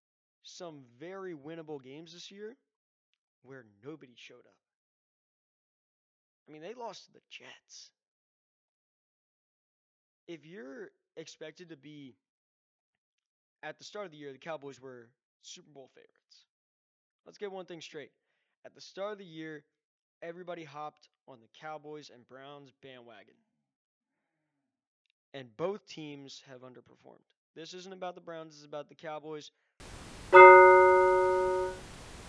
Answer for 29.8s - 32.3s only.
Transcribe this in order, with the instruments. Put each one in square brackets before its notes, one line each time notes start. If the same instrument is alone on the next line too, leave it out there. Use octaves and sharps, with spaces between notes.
[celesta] F#4 C#5 A#5 D#6 F#6 C7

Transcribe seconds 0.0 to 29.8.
some very winnable games this year where nobody showed up. I mean, they lost to the Jets. if you're expected to be at the start of the year, the Cowboys were Super Bowl favorites. Let's get one thing straight. At the start of the year, everybody hopped on the Cowboys and Browns bandwagon. And both teams have underperformed. This isn't about the Browns, is about the Cowboys.